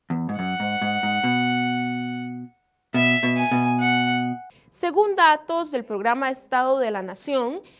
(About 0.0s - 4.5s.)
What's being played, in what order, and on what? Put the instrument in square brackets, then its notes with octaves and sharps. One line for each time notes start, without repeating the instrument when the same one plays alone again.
[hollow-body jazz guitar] E2
G#2
[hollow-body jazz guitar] F#2 [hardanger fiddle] F#5
[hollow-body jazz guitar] G#2
G#2
G#2
B2
[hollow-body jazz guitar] B2 [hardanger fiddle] E5
[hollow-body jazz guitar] B2
[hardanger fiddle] G#5
[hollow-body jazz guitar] B2
[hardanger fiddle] F#5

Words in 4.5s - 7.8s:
Según datos del Programa Estado de la Nación,